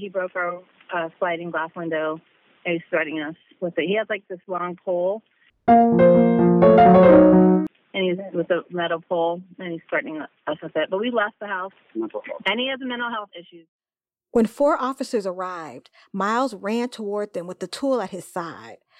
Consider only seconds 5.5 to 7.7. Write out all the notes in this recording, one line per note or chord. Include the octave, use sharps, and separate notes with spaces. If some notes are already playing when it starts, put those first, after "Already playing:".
A#3 F5
F3
C5
A#3
F3
A3 C#5
F5
F#3
C#5
C5
D#4 C#5
F#3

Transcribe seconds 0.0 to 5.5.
He broke our uh, sliding glass window and he's threatening us with it. He has like this long pole